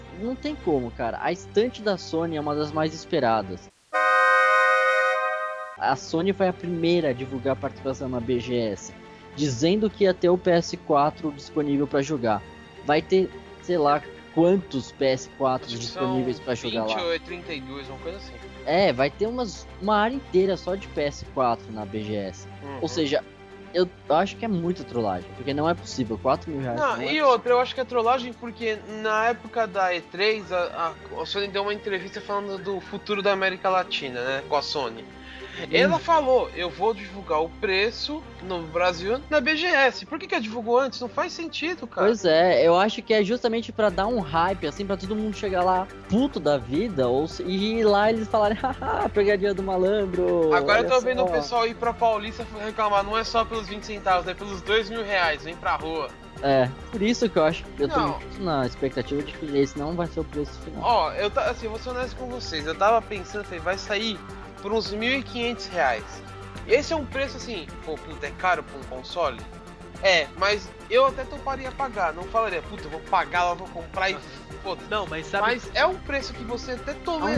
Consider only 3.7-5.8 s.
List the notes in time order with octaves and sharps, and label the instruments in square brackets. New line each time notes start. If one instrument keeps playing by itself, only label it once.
[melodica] C5 F#5 [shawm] D#5